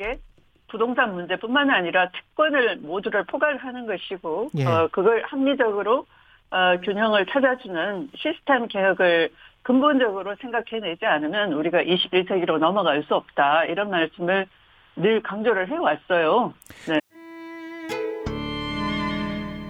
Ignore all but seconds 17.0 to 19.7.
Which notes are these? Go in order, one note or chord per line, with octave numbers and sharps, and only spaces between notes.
E4
G#4 A4 B4
D1 A3 D4 C6
E3 G#3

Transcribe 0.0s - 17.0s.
게 부동산 문제뿐만 아니라 특권을 모두를 포괄하는 것이고 예. 어, 그걸 합리적으로 어, 균형을 찾아주는 시스템 개혁을 근본적으로 생각해내지 않으면 우리가 21세기로 넘어갈 수 없다 이런 말씀을 늘 강조를 해왔어요. 네,